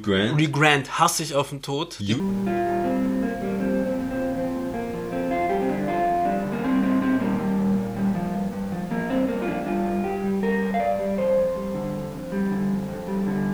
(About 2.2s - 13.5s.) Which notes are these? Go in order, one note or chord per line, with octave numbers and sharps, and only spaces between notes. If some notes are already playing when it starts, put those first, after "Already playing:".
Already playing: G3
A#2
A#2 F4
G3
G3 C4
A#2
A#2 A#3
G3 A#3
F3 C4
A#2
C4
A#2
C4
F3
F3 C4
A#2
A#2 A#3
F3
F2 C4
F2 F4
G3 G4
C4
D3 D4
F2 F4
F2
G3 D4
D3
A#3
G3 C4
A#2 C4
A#2 C4
G3 A#3
G3
A#2
A#2
G3
F3
G2
G2
F3
F3 A#3
G2 C4
G2 A#3
F4
F3 D4
G3 F4
G2
G2 G4
G3
G3 A#4
G2
F5
G2 D5
G3
F2 C5
F2
G3
D3
F2
F2
G3
D3
F2
F2
G3
D3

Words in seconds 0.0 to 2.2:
Grant. Hugh Grant, hasse ich auf den Tod. Die Hugh